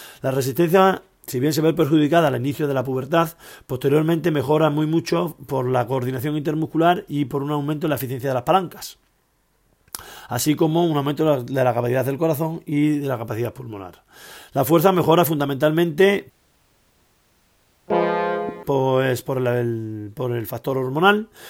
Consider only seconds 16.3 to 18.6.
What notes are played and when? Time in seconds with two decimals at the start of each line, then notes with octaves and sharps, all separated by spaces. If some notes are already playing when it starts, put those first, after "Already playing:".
17.90 F3 G#3 B4